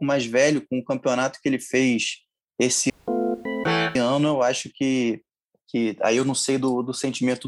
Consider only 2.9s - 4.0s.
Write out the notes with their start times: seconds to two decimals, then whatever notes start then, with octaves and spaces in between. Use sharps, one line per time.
3.08 A3 B3 F4
3.45 A3 C4 B5
3.65 E3 A3 C#5 F#5 G5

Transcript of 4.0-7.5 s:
ano, eu acho que, que aí eu não sei do, do sentimento